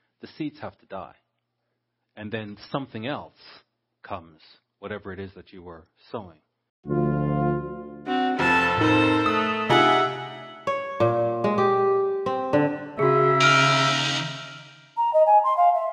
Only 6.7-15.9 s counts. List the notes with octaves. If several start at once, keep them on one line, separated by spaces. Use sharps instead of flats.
D2 F3 F4
C4 D4 F#4
F1 F2 A4 A5
A2 D#4 A#4 C5
A3 D#6 F#6 B6
C3 D4 D#4 F4 G4 G#4 E5 F#5
C#5
A#2
G#3
G4
C4
D3
C#3 F#4 G#4 E5
D#2 D#4 F6 D7
A#5
D#5
G#5
C6
F5
E5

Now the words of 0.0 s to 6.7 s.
The seeds have to die. And then something else comes, whatever it is that you were sowing.